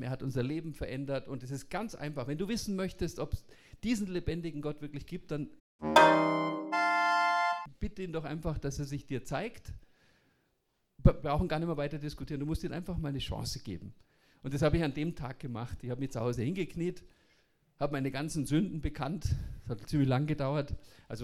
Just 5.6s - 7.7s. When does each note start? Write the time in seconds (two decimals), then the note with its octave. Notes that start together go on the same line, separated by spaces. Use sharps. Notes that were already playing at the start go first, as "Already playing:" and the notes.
5.82 D#2
5.96 E3 G3 C#4 D#4 C6
6.72 F5 A5 C6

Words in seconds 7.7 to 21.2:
bitte ihn doch einfach, dass er sich dir zeigt. Brauchen gar nicht mehr weiter diskutieren, du musst ihm einfach mal eine Chance geben. Und das habe ich an dem Tag gemacht. Ich habe mich zu Hause hingekniet, habe meine ganzen Sünden bekannt. Das hat ziemlich lang gedauert. Also